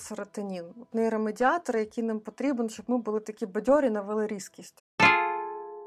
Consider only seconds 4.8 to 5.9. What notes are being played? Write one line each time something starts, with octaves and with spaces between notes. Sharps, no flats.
F4 G#4 A4